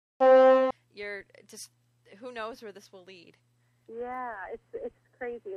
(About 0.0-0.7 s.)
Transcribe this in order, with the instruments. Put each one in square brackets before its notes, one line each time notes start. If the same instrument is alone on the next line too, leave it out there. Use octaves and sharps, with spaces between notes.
[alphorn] C4